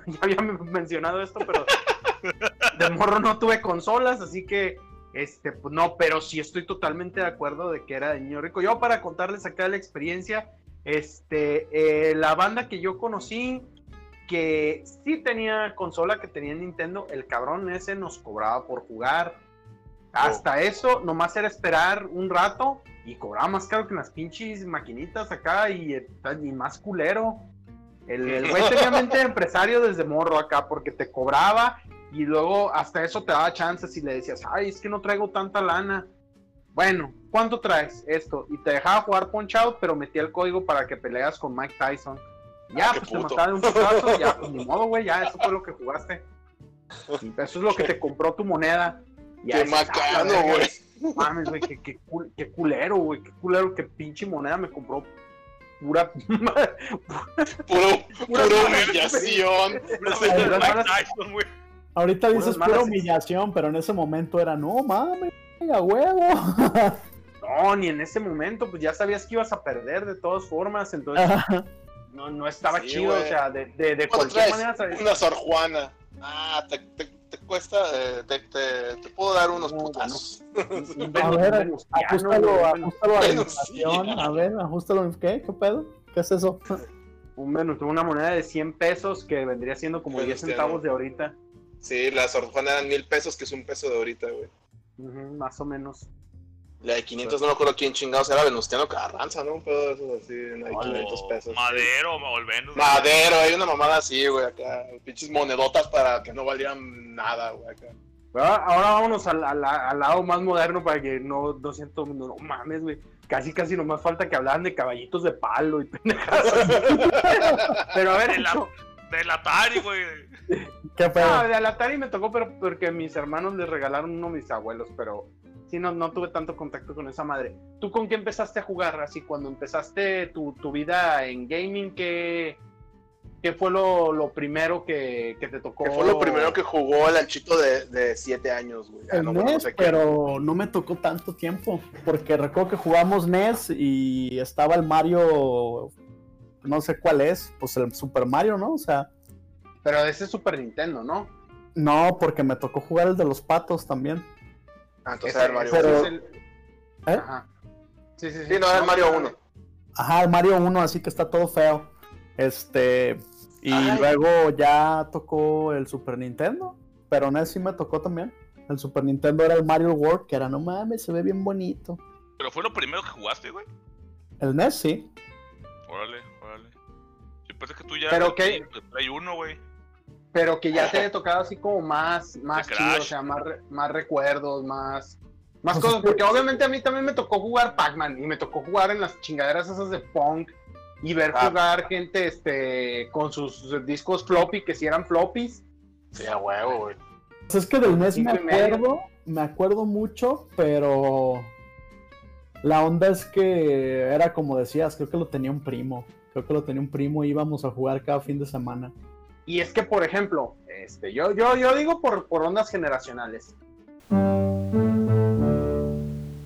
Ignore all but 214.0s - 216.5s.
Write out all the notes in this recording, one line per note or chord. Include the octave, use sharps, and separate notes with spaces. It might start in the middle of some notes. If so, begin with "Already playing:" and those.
G2 G3
A2 A3
A2 A3
D2 D3